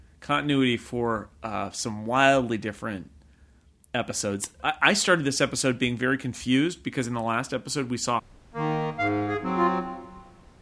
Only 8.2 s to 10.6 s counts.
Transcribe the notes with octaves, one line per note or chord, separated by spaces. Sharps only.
D#3 A#3
G#2 F5
G#4
F#3 C4
F4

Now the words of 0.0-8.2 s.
continuity for uh, some wildly different episodes. I, I started this episode being very confused because in the last episode we saw